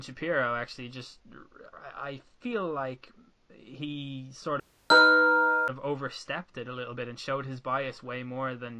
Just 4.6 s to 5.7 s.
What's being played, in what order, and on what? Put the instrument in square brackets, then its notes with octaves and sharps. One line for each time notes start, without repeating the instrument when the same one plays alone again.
[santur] D#4 B4 [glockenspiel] F6